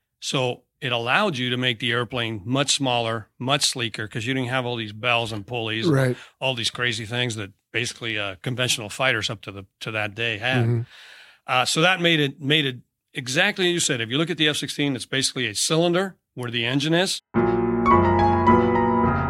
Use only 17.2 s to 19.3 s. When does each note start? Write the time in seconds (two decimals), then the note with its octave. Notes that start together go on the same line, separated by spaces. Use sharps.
17.34 A#1 A#2 F#3
17.86 C#6
17.90 F#1 F#2 F3 G#3 B5
18.05 A#5
18.19 G#5
18.33 G#5
18.47 A#1 A#2 F#3 B3 B5
18.75 A#5
19.03 F1 C#3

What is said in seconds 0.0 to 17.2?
So it allowed you to make the airplane much smaller, much sleeker, because you didn't have all these bells and pulleys, and Right. all these crazy things that basically uh, conventional fighters up to the to that day had. Mhm. Uh, so that made it made it exactly as you said. If you look at the F sixteen, it's basically a cylinder where the engine is,